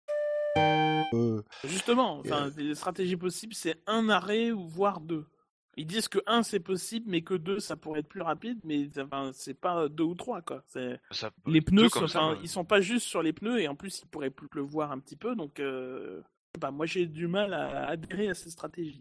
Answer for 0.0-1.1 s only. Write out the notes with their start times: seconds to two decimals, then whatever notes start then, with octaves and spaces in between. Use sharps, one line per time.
0.08 D5
0.56 D#3 G5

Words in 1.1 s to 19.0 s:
euh, Justement, enfin, les stratégies possibles, c'est un arrêt ou voire deux. Ils disent que 1 c'est possible, mais que 2 ça pourrait être plus rapide, mais enfin, c'est pas 2 ou 3 quoi. Ça, Les pneus, sont- ça, ils sont pas juste sur les pneus et en plus ils pourraient plus pleuvoir un petit peu, donc euh, bah, moi j'ai du mal à adhérer à cette stratégie.